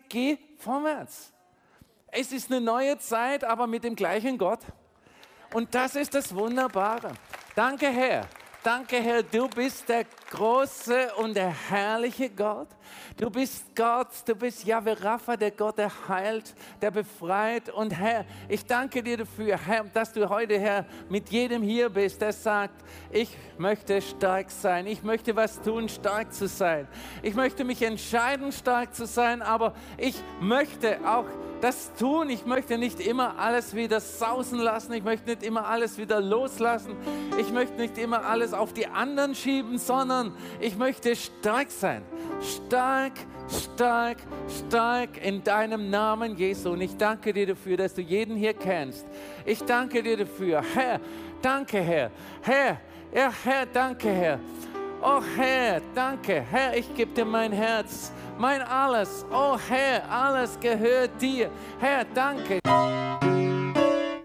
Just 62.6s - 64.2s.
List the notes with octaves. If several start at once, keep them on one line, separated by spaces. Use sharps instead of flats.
C3 D#5 F5 B5
C#3 F#3
D4 E4 C#5